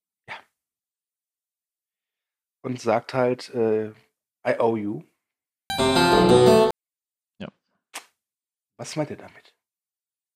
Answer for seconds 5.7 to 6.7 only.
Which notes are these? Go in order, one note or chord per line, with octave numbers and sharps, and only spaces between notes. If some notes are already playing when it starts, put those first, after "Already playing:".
Already playing: G5
C3
F3
B1
B2
A3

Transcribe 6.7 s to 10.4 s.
Ja. Was meint er damit?